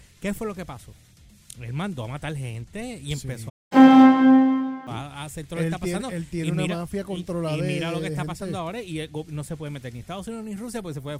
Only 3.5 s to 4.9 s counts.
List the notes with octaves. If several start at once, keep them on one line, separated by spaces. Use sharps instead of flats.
C4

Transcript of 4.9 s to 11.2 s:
a, hacer todo lo que Él está tiene- pasando. él tiene Y una mira- mafia y- controlada Y, mira lo que está gente. pasando ahora y no se puede meter ni Estados Unidos ni Rusia porque se puede